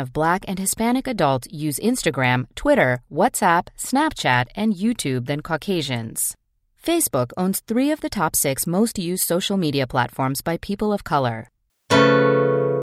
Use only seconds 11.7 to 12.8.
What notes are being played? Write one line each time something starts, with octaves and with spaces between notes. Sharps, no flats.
C#3 F3 A3 B4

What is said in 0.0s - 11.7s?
of black and Hispanic adults use Instagram, Twitter, WhatsApp, Snapchat, and YouTube than Caucasians. Facebook owns three of the top six most used social media platforms by people of color.